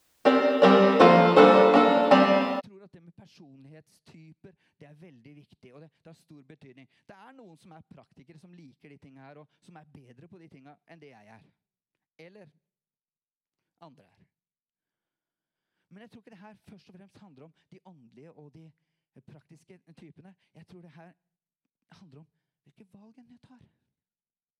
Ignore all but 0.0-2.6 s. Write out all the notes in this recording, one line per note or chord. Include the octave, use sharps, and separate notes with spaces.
C4 G4 A#4 D5
G3 C4 G4 A#4 D5
F3 A#3 F4 A4 C5
G3 A#3 D4 A4 C5
A#3 D4 A4
G3 C4 G4 D5